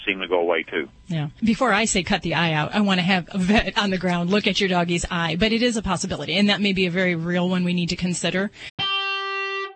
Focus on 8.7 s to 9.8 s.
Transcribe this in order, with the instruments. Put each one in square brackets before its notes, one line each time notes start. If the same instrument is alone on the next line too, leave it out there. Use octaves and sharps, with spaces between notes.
[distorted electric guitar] G4